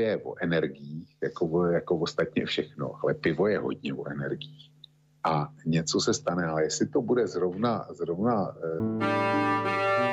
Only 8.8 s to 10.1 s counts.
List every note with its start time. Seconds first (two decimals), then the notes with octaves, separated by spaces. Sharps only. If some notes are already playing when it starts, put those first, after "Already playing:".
Already playing: A2
9.01 G3 D4
9.34 D4
9.64 G3 G4
9.97 B2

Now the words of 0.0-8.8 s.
je o energiích, jako, jako ostatně všechno, ale pivo je hodně o energiích. A něco se stane, ale jestli to bude zrovna, zrovna